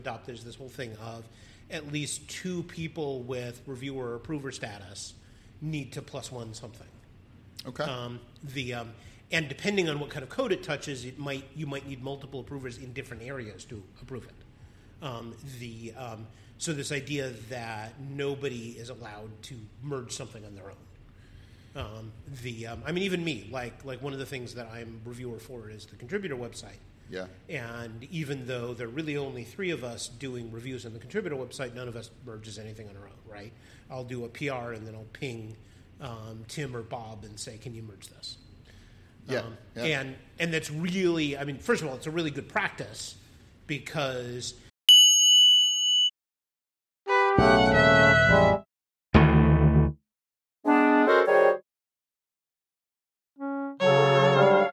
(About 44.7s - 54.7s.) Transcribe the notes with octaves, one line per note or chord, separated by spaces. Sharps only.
F#7
G4 B4
B1 A2 C#3 A3 F#5
D#1 C3 E5 F#6
A1 F2 E3 G3 G#3
D2 D#3 E3 A3
G#3 B3 D4
G#3 C#4 F#4 A4 A#4 C5
D#3 G3 F#4 G#4 C5 C#5
C#4
C#3 F#3 A4 C#5
G#2 D3 G3 F5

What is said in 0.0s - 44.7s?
adopted is this whole thing of at least two people with reviewer or approver status need to plus one something. Okay. Um, the um, and depending on what kind of code it touches, it might you might need multiple approvers in different areas to approve it. Um, the um, so this idea that nobody is allowed to merge something on their own. Um, the um, I mean, even me, like like one of the things that I'm reviewer for is the contributor website. Yeah. And even though there are really only three of us doing reviews on the contributor website, none of us merges anything on our own, right? I'll do a PR and then I'll ping um, Tim or Bob and say, "Can you merge this?" Yeah. Um, yeah. And and that's really, I mean, first of all, it's a really good practice because